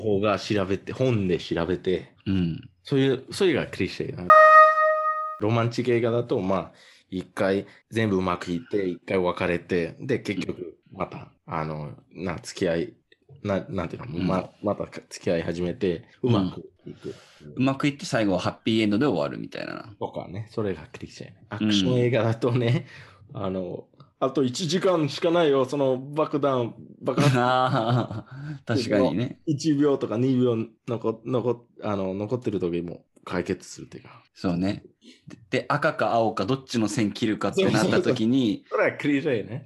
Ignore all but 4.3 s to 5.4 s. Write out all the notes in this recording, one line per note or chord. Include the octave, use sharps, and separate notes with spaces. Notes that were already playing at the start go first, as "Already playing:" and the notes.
Already playing: D#5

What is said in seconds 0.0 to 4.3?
法が調べて、本で調べて、うん。そういう、それがクリシェ。